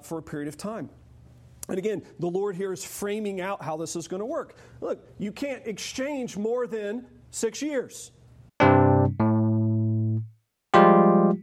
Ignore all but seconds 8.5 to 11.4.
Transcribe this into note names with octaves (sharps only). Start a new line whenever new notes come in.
G2 C3 G3 C4 D4
A2
F3 G3 G#3 F4 G4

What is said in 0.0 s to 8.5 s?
for a period of time. And again, the Lord here is framing out how this is going to work. Look, you can't exchange more than six years.